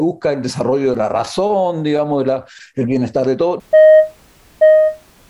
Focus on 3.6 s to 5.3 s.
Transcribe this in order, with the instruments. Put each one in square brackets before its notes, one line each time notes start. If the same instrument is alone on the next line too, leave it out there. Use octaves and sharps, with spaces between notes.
[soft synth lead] D#5
D#5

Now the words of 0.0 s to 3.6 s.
busca, el desarrollo de la razón, digamos, el bienestar de todos.